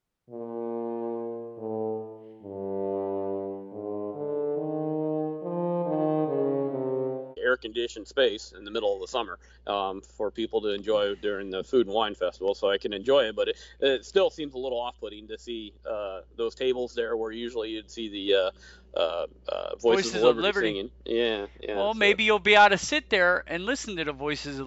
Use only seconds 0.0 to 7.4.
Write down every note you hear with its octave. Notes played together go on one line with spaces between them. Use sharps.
A#2
A2
G2
G#2
D3
D#3
F3
D#3
C#3
C3